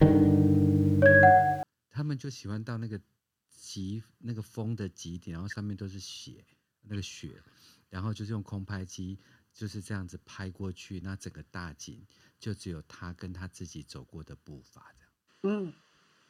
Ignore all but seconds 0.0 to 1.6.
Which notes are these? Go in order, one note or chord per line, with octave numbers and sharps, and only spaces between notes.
G2 D3 D#3
C#5 G#6
F#5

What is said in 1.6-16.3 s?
他们就喜欢到那个极那个风的极点，然后上面都是雪，那个雪，然后就是用空拍机就是这样子拍过去，那整个大景就只有他跟他自己走过的步伐这样，嗯。